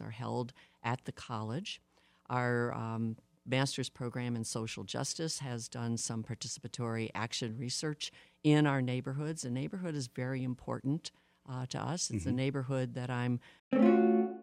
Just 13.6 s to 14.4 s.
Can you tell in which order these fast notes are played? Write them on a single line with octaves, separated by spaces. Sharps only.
C4 A3 C#4 F4 F#4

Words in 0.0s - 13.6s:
are held at the college. Our um, master's program in social justice has done some participatory action research in our neighborhoods. A neighborhood is very important uh, to us. It's mm-hmm. a neighborhood that I'm